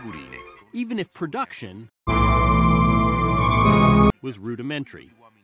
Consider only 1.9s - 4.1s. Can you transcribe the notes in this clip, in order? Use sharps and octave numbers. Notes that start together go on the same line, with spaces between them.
B1 A2 E3 C6 D6
C#6
D6
C#2 C3 E3 G#3 C#6 D#6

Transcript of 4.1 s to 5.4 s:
was rudimentary.